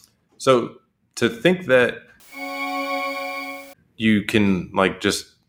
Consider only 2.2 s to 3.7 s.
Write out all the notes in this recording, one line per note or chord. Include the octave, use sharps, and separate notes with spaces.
C#4 F#5 C#6 C#7 D7